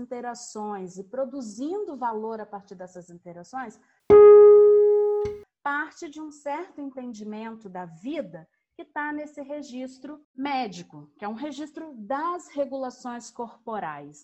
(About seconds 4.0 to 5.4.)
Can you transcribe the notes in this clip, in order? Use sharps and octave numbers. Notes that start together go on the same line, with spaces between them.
G#4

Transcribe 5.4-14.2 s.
parte de um certo entendimento da vida que está nesse registro médico, que é um registro das regulações corporais,